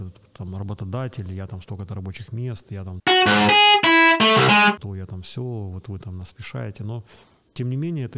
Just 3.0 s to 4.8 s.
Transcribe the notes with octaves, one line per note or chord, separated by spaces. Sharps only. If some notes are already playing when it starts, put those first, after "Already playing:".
F#4
G#2
G#4
E4
A3
C2
G#3